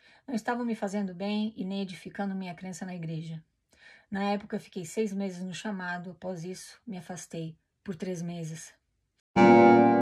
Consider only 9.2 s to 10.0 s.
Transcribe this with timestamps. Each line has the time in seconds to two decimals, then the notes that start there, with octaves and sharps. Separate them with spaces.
9.37 A#2 G3 B3 C#4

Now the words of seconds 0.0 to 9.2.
Não estavam me fazendo bem e nem edificando minha crença na igreja. Na época, fiquei seis meses no chamado. Após isso, me afastei por três meses